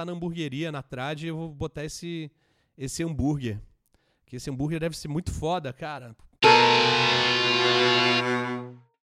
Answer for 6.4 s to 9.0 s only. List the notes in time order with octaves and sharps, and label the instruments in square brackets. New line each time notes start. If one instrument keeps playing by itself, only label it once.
[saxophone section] B2 [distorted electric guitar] F4 G#5 [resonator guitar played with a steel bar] A4 A#4